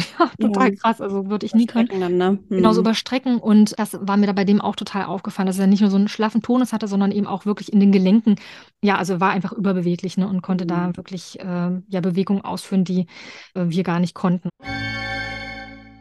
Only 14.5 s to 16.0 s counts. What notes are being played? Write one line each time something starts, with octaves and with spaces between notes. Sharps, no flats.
A1 C#4 G5 G6 A6 C#7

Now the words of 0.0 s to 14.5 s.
Äh, ja, total ja. krass. Also würde ich nie können. Dann, ne? mhm. Genau, so überstrecken. Und das war mir da bei dem auch total aufgefallen, dass er nicht nur so einen schlaffen Tonus hatte, sondern eben auch wirklich in den Gelenken. Ja, also war einfach überbeweglich ne, und konnte mhm. da wirklich äh, ja Bewegungen ausführen, die äh, wir gar nicht konnten.